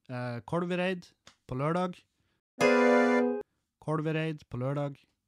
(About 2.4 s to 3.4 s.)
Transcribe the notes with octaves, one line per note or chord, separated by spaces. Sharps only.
B3 G#4 B4 C5 D5 F5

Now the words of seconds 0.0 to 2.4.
Eh, Kolvereid på lørdag.